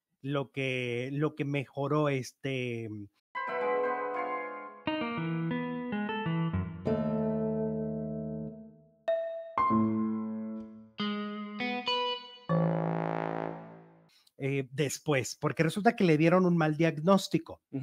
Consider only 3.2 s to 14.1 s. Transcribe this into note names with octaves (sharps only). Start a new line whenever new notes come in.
C5 B5
B2 F#3 E5 B5
D3 G#3
B3 C5
F4 C#5 C6
D#4
A#3
E3
B3
G#3
A4
E3
F#2
D#2 A3
E5
C6
A2
G#3
B3
B4
A1 E3 C#5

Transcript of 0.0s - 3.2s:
lo que, lo que mejoró este,